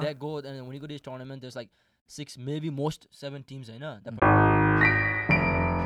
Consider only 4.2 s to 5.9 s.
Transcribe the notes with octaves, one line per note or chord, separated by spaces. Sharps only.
G#1
A#6 B6 D7
F1 D7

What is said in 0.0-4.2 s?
that go and when you go to this tournament, there's like six, maybe most seven teams, you know, that Mm.